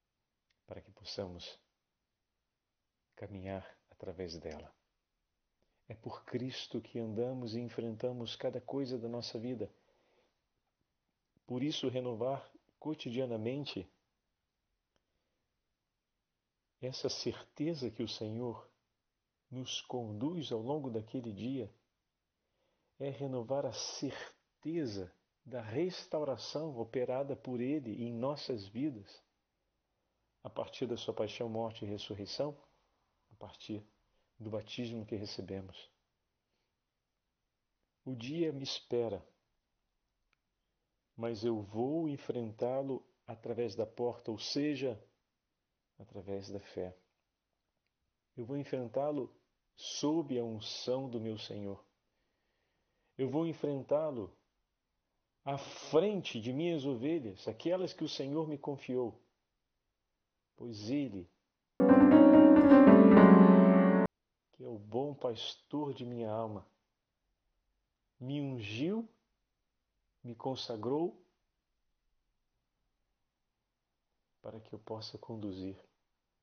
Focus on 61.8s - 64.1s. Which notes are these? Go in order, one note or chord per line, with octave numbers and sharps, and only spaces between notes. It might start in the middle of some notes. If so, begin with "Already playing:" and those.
Already playing: F3 G3 B3 C#4
C4 D4
D4
C#4 D#4
C#4 D#4
D4
C#4
C4 D4
G3 A3
G3
F#3 G#3